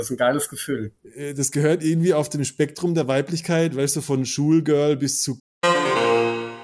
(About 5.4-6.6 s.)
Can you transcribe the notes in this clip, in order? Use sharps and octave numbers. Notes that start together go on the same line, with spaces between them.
F3
D3
C3
A#2